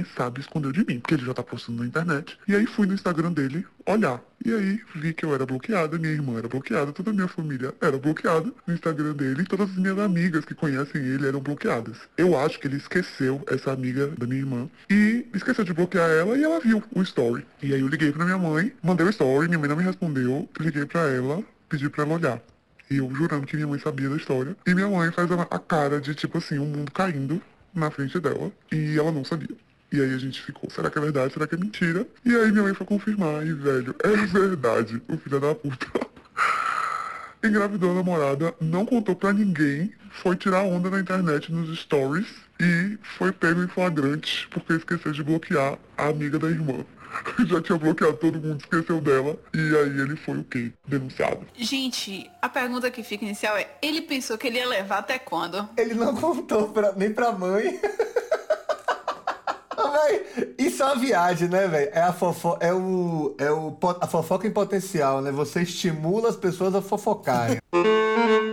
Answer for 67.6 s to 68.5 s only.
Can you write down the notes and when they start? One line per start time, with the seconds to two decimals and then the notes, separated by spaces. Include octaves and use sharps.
67.73 F3
67.84 A3
68.16 A#3
68.27 A3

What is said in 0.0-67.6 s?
sabe esconder de mim, porque ele já tá postando na internet. E aí fui no Instagram dele olhar. E aí vi que eu era bloqueada, minha irmã era bloqueada, toda a minha família era bloqueada no Instagram dele, e todas as minhas amigas que conhecem ele eram bloqueadas. Eu acho que ele esqueceu essa amiga da minha irmã e esqueceu de bloquear ela e ela viu o story. E aí eu liguei pra minha mãe, mandei o story, minha mãe não me respondeu, liguei pra ela, pedi pra ela olhar. E eu jurando que minha mãe sabia da história. E minha mãe faz a, cara de tipo assim, o mundo caindo na frente dela. E ela não sabia. E aí a gente ficou, será que é verdade? Será que é mentira? E aí minha mãe foi confirmar. E velho, é verdade. O filho da puta. Engravidou a namorada, não contou pra ninguém, foi tirar onda na internet nos stories e foi pego em flagrante porque esqueceu de bloquear a amiga da irmã. Já tinha bloqueado todo mundo, esqueceu dela. E aí ele foi o quê? Denunciado. Gente, a pergunta que fica inicial é: ele pensou que ele ia levar até quando? Ele não contou pra- nem pra mãe. Véi, isso é uma viagem, né, velho? É a fofo... é o é o a fofoca em potencial, né? Você estimula as pessoas a fofocarem,